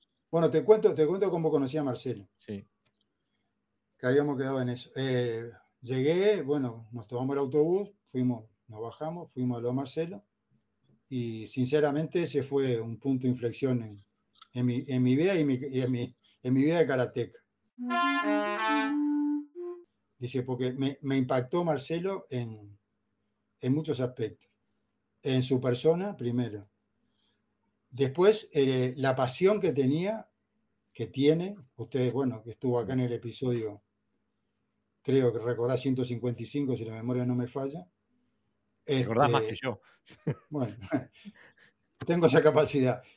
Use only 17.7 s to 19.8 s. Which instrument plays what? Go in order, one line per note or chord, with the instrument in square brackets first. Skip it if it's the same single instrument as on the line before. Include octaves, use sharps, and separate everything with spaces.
[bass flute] B3
[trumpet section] F4
[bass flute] C#4
[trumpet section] G#3 [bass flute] D4
[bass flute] F4
[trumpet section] A3
[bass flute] D4
C#4
D4
F4